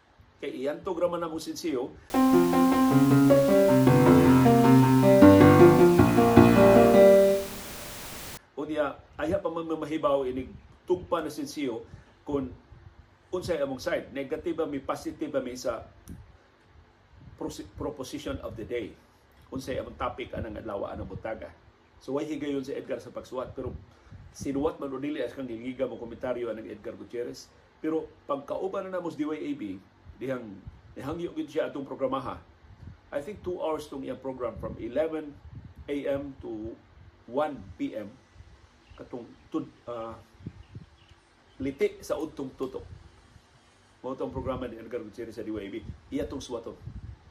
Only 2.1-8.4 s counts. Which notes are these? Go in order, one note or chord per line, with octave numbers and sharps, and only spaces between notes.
C4
F3
C4
C4
C#3
C#3
C#4
G3
C3
G1
F2
C3
A#3
C3
C3
G3
G2
G1
F3
F3
A#1
A#3
A#1
G3
A#3
G3